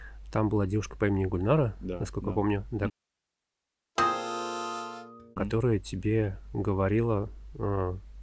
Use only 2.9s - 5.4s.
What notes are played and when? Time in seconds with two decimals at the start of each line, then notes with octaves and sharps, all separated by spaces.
3.98 A#2 C4 F4 G#4 A4 C5 D#6